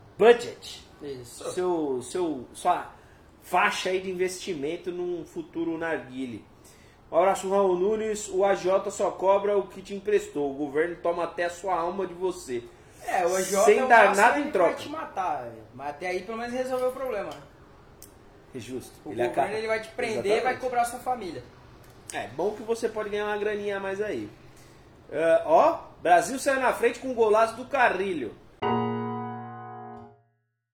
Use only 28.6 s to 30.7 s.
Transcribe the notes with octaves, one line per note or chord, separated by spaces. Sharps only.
A#2 G#4 F#5 A#5 B5 F7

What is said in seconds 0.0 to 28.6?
budget, Isso. Seu, seu, sua faixa aí de investimento num futuro narguile. Um abraço, Raul Nunes. O AJ só cobra o que te emprestou. O governo toma até a sua alma de você. É, o AJ sem é dar nada em troca. Vai te matar, mas até aí pelo menos resolveu o problema. É justo. O ele governo acaba... ele vai te prender e vai cobrar a sua família. É bom que você pode ganhar uma graninha a mais aí. Uh, ó, Brasil saiu na frente com o golaço do Carrilho.